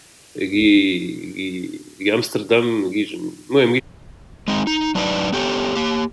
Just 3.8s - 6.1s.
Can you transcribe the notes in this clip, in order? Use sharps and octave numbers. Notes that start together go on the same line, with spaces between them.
G#3 C4 D#4
D#4
F#3 D4 D#4 B4 D5
B3 G4 A4 C#5
A#3 G4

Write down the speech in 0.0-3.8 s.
كي كي أمستردام كي المهم